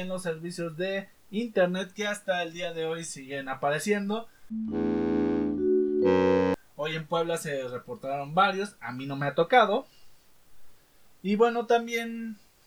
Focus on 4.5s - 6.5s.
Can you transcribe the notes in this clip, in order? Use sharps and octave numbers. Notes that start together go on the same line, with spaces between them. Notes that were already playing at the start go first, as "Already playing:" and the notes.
Already playing: A3
E2 D4
D4
F#4
F#2 B4